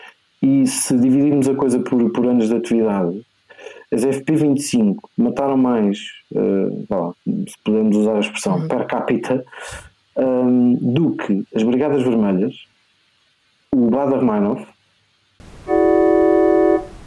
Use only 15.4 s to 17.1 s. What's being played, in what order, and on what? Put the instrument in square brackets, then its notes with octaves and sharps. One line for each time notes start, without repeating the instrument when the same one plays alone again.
[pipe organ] E4 F#4 G#4 D5 F#5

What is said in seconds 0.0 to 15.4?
e se dividirmos a coisa por, por anos de atividade, as FP25 mataram mais, uh, lá, se podemos usar a expressão, uhum. per capita, um, do que as Brigadas Vermelhas, o Bader Meinhof